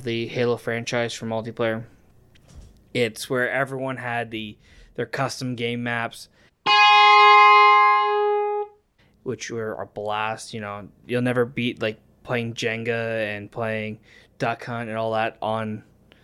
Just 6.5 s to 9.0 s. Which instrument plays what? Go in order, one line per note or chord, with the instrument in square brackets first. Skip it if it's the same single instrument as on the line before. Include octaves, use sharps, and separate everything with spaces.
[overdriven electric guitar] G#4 [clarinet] C6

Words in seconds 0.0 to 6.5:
the Halo franchise for multiplayer. It's where everyone had the their custom game maps,